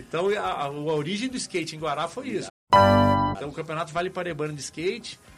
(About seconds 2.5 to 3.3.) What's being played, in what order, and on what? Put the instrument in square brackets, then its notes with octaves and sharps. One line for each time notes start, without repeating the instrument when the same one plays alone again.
[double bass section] G1 [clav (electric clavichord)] G2 G3 [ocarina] D5 [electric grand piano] B5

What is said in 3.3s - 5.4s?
Então o campeonato Vale Paraibano de Skate,